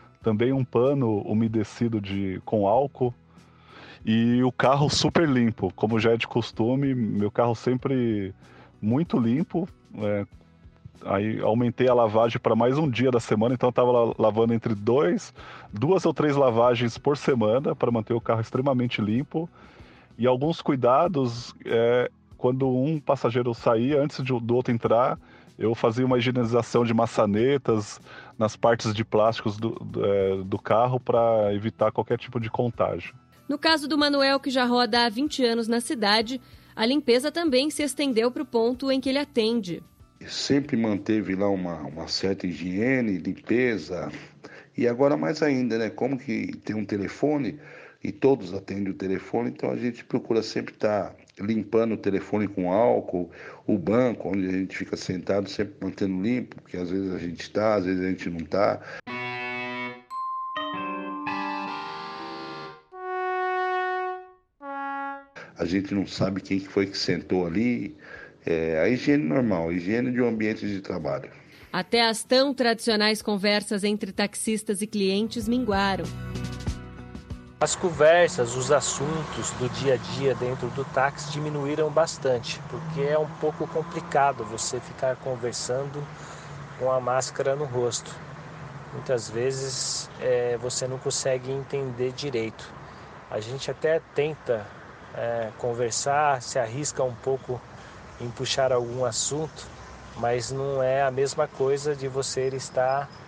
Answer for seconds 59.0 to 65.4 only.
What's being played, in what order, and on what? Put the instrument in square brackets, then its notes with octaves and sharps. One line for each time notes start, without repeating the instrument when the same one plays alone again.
[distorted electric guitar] B3 F#4
[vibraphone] C6
[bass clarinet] D4 [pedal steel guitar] D#5
[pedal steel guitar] F#3 G3 C5
[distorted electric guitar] G3 D5 [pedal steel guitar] G#5 A5 B5
[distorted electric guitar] G4 A#4
[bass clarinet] E4
[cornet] F#4
C#4